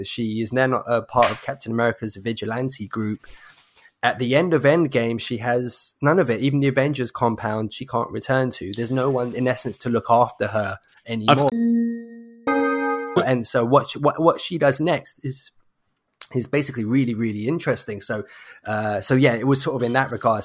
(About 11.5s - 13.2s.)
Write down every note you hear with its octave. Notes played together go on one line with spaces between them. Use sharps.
A#3
C#4 A#4 G#5 D#6 G6 C7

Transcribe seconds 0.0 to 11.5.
She is then a part of Captain America's vigilante group at the end of Endgame, she has none of it. Even the Avengers compound, she can't return to. There's no one, in essence, to look after her anymore.